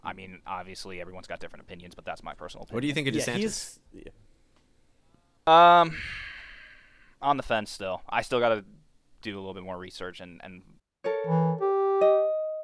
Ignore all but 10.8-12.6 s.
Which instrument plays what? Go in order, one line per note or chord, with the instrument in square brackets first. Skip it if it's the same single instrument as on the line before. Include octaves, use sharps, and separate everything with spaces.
[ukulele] A4 A#4 C#5
[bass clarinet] E3
G4
[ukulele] D#5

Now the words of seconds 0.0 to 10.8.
I mean, obviously everyone's got different opinions, but that's my personal opinion. What do you think of DeSantis? Yeah, yeah. Um, on the fence still. I still got to do a little bit more research and, and